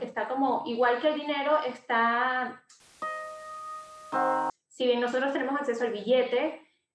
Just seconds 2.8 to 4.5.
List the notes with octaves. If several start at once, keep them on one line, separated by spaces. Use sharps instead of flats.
D#5
D#3 C4 F#5